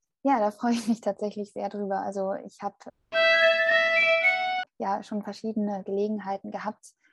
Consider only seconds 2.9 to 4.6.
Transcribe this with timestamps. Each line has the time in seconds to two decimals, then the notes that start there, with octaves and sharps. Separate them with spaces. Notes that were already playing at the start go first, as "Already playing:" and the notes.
3.14 E5 G6
3.33 G#6
3.42 A6
3.58 A6
3.69 E5 A#6
3.96 D7
4.23 F#5 C#7